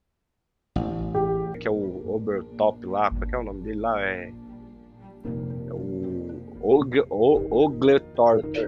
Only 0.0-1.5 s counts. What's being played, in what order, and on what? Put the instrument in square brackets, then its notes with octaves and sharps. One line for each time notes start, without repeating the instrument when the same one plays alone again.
[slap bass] A1
[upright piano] G4